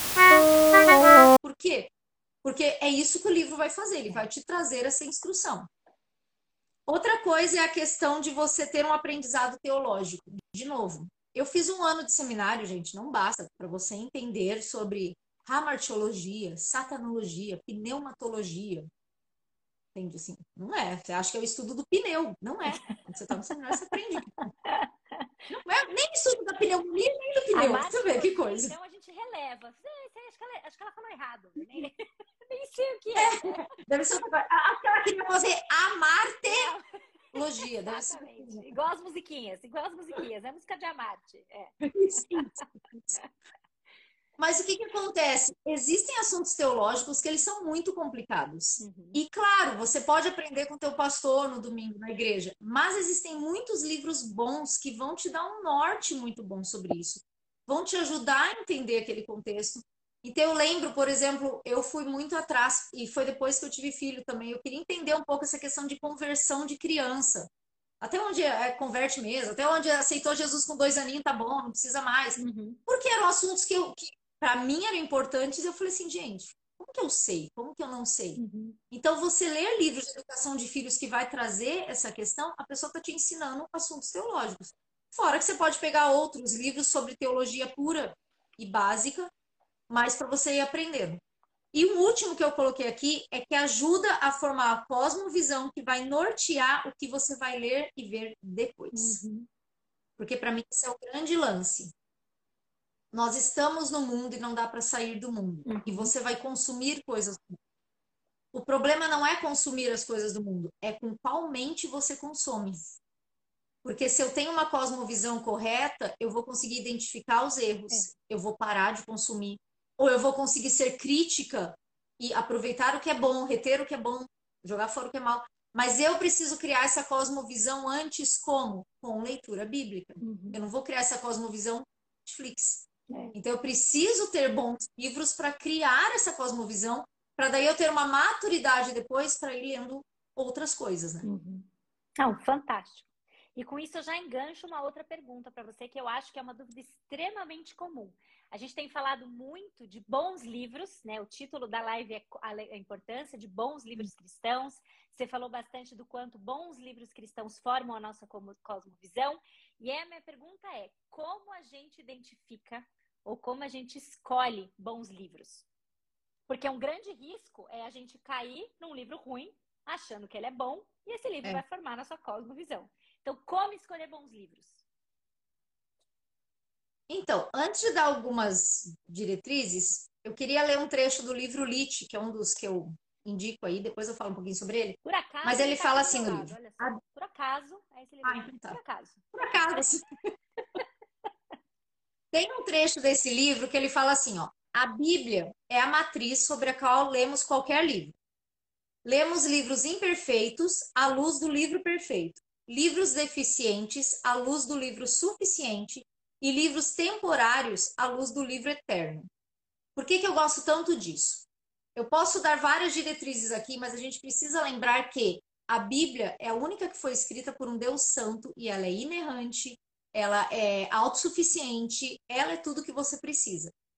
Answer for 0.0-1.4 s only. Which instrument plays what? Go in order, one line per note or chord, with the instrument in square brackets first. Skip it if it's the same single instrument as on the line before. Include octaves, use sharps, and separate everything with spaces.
[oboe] F#4
[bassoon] D#4
[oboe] G4
F#4
[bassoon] C#4
[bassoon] D4 [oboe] E4
[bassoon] C4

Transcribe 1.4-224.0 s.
Por quê? Porque é isso que o livro vai fazer, ele vai te trazer essa instrução. Outra coisa é a questão de você ter um aprendizado teológico. De novo, eu fiz um ano de seminário, gente, não basta para você entender sobre ramartiologia, satanologia, pneumatologia. Entende assim? Não é. Você acha que é o estudo do pneu. Não é. Quando você está no seminário, você aprende. Não é nem estudo da pneumonia, nem do pneu. Você vê que coisa. Então a gente releva. Acho que ela, acho que ela falou errado. Nem, nem sei o que é. é. Deve ser. Acho que ela queria fazer amarteologia. Deve Exatamente. Ser... Igual as musiquinhas. Igual as musiquinhas. É música de Amarte. É. Isso, isso. Mas o que, que acontece? Existem assuntos teológicos que eles são muito complicados. Uhum. E claro, você pode aprender com o teu pastor no domingo na igreja, mas existem muitos livros bons que vão te dar um norte muito bom sobre isso. Vão te ajudar a entender aquele contexto. Então eu lembro, por exemplo, eu fui muito atrás e foi depois que eu tive filho também. Eu queria entender um pouco essa questão de conversão de criança. Até onde é, converte mesmo, até onde aceitou Jesus com dois aninhos, tá bom, não precisa mais. Uhum. Porque eram assuntos que, eu, que para mim eram importantes, eu falei assim, gente, como que eu sei? Como que eu não sei? Uhum. Então, você ler livros de educação de filhos que vai trazer essa questão, a pessoa está te ensinando assuntos teológicos. Fora que você pode pegar outros livros sobre teologia pura e básica, mas para você ir aprendendo. E o último que eu coloquei aqui é que ajuda a formar a cosmovisão que vai nortear o que você vai ler e ver depois. Uhum. Porque para mim esse é o grande lance. Nós estamos no mundo e não dá para sair do mundo. Uhum. E você vai consumir coisas. O problema não é consumir as coisas do mundo, é com qual mente você consome. Porque se eu tenho uma cosmovisão correta, eu vou conseguir identificar os erros, é. eu vou parar de consumir, ou eu vou conseguir ser crítica e aproveitar o que é bom, reter o que é bom, jogar fora o que é mal. Mas eu preciso criar essa cosmovisão antes como? Com leitura bíblica. Uhum. Eu não vou criar essa cosmovisão Netflix. É. Então eu preciso ter bons livros para criar essa cosmovisão, para daí eu ter uma maturidade depois para ir lendo outras coisas, né? Uhum. Não, fantástico. E com isso eu já engancho uma outra pergunta para você que eu acho que é uma dúvida extremamente comum. A gente tem falado muito de bons livros, né? O título da live é a importância de bons livros cristãos. Você falou bastante do quanto bons livros cristãos formam a nossa cosmovisão. E a minha pergunta é: como a gente identifica ou como a gente escolhe bons livros. Porque um grande risco é a gente cair num livro ruim, achando que ele é bom, e esse livro é. vai formar nossa cosmovisão. Então, como escolher bons livros? Então, antes de dar algumas diretrizes, eu queria ler um trecho do livro Lit, que é um dos que eu indico aí, depois eu falo um pouquinho sobre ele. Por acaso. Mas ele, ele tá fala assim no livro. Por acaso, é esse livro. Ah, então tá. Por acaso. Por acaso. Tem um trecho desse livro que ele fala assim, ó, a Bíblia é a matriz sobre a qual lemos qualquer livro. Lemos livros imperfeitos à luz do livro perfeito, livros deficientes à luz do livro suficiente e livros temporários à luz do livro eterno. Por que, que eu gosto tanto disso? Eu posso dar várias diretrizes aqui, mas a gente precisa lembrar que a Bíblia é a única que foi escrita por um Deus santo e ela é inerrante, ela é autossuficiente, ela é tudo que você precisa.